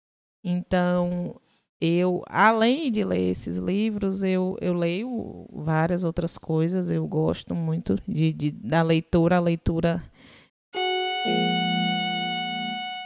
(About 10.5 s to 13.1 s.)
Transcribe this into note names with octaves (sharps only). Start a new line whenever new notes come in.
F#4 G#4 F#5
F3 G#3 A#3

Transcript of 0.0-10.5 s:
Então, eu, além de ler esses livros, eu, eu leio várias outras coisas. Eu gosto muito de, de da leitura. A leitura